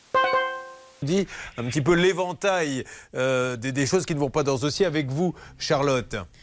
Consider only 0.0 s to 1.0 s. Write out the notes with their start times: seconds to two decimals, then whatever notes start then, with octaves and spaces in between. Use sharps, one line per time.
0.15 C5
0.24 F#5
0.33 C5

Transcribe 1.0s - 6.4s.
dit, un petit peu l'éventail euh, des, des choses qui ne vont pas dans ce dossier avec vous, Charlotte.